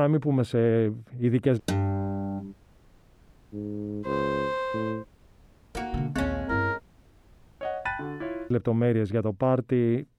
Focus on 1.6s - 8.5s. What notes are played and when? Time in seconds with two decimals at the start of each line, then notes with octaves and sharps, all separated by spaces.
1.68 G2
3.53 G#2
4.05 C#2 C5
4.73 A2
5.75 A#3 D#4 F#4
5.94 B2 D3
6.16 A#1 D#2 G#3 C4 C#4
6.49 G2 E4 A#4
7.61 C#5 D#5 F#5
7.85 G5 A5 B5 F#6 A6 D#7
7.99 D3 F#4
8.20 E4 F4 C#5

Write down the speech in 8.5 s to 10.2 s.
λεπτομέρειες για το πάρτι